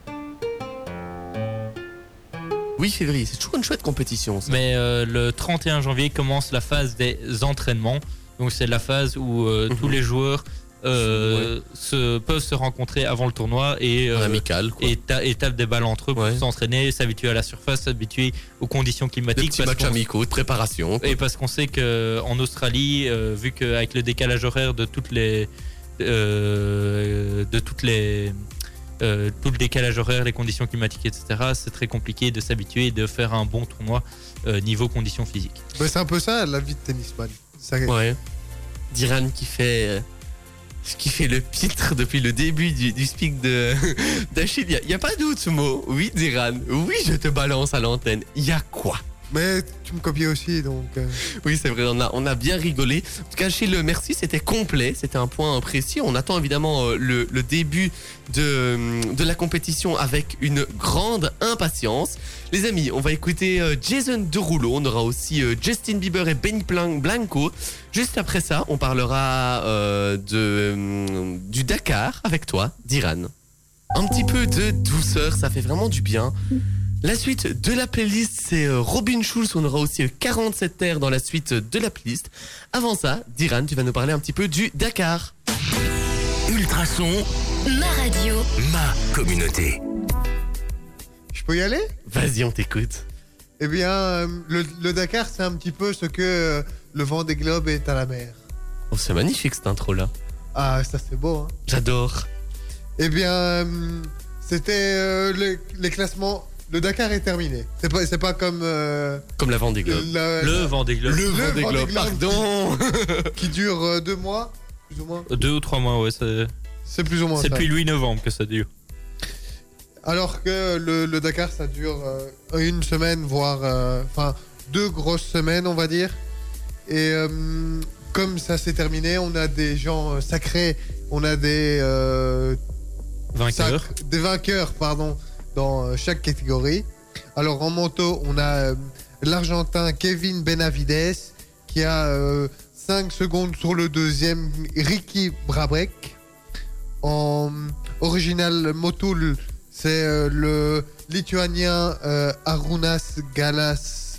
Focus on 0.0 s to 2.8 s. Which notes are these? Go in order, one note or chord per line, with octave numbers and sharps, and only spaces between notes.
D4
A#4
C4
F2
A2
F4
E3
G#4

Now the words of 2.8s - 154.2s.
8 février. C'est toujours une chouette compétition, ça. Mais le 31 janvier commence la phase des entraînements. Donc c'est la phase où Mhm. tous les joueurs euh, se, peuvent se rencontrer avant le tournoi et, euh, amical, quoi. et, ta- et tapent des balles entre eux pour s'entraîner, s'habituer à la surface, s'habituer aux conditions Des climatiques. petits parce matchs amicaux de préparation. quoi. Et parce qu'on sait que en Australie, euh, vu qu'avec le décalage horaire de toutes les, euh, de toutes les, euh, tout le décalage horaire, les conditions climatiques, etc., c'est très compliqué de s'habituer et de faire un bon tournoi euh, niveau conditions physiques. C'est un peu ça la vie de tennisman. Ça- Ouais. Diran qui fait. Euh, qui fait le pitre depuis le début du, speak de d'Achille. Il n'y a, pas d'autre mot. Oui, Diran. Oui, je te balance à l'antenne. Il y a quoi? Mais tu me copies aussi, donc. euh, Oui, c'est vrai, on a, on a bien rigolé. En tout cas, Achille, merci, c'était complet, c'était un point précis. On attend évidemment euh, le, le début de, de la compétition avec une grande impatience. Les amis, on va écouter euh, Jason Derulo, on aura aussi euh, Justin Bieber et Benny Blan- Blanco. Juste après ça, on parlera euh, de, du Dakar avec toi, Diran. Un petit peu de douceur, ça fait vraiment du bien. La suite de la playlist, c'est euh, Robin Schulz. On aura aussi euh, 47 terres dans la suite de la playlist. Avant ça, Diran, tu vas nous parler un petit peu du Dakar. Ultrason, Ma radio, ma communauté. Je peux y aller? Vas-y, on t'écoute. Eh bien, euh, le, le Dakar, c'est un petit peu ce que euh, le vent des globes est à la mer. Oh, c'est magnifique cette intro-là. Ah, ça c'est beau, hein J'adore. Eh bien, euh, c'était euh, le- les classements le Dakar est terminé. C'est pas, c'est pas comme euh, Comme la Vendée Globe. la- Le Vendée Globe. Le Vendée Vendée Globe, Globe. pardon qui dure euh, deux mois, plus ou moins. Deux ou trois mois, ouais. C'est C'est plus ou moins c'est ça. depuis le 8 novembre que ça dure. Alors que le, le Dakar, ça dure euh, une semaine, voire euh, enfin deux grosses semaines, on va dire. Et euh, comme ça s'est terminé, on a des gens sacrés, on a des euh, Vainqueur. sacres- des vainqueurs, pardon, dans euh, chaque catégorie. Alors en moto, on a euh, l'Argentin Kevin Benavides qui a 5 secondes sur le deuxième, Ricky Brabec. En original motul, c'est euh, le lituanien euh, Arunas Galas